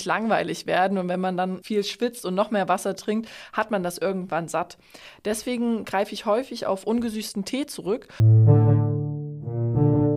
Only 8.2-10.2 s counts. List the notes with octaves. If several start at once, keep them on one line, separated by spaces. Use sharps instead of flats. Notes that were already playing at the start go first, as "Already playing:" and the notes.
Already playing: A2
D3
A#2
D3